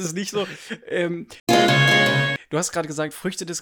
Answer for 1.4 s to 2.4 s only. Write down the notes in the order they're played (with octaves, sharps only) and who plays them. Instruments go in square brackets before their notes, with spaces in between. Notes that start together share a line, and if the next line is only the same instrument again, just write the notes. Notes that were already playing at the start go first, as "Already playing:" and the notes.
[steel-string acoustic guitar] G#3 C#4 F4
[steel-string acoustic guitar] C#3 [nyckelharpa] C#5
[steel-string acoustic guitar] G#3 C#4 F4
C#3